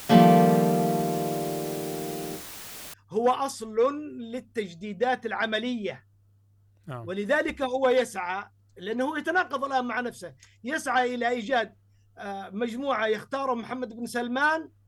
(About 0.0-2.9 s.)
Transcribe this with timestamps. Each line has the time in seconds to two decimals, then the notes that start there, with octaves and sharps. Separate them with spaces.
0.09 D#3 F3 G3 A3 A#3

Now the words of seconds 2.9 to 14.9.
هو أصل للتجديدات العملية. نعم. ولذلك هو يسعى لأنه يتناقض الآن مع نفسه يسعى إلى إيجاد آه، مجموعة يختار محمد بن سلمان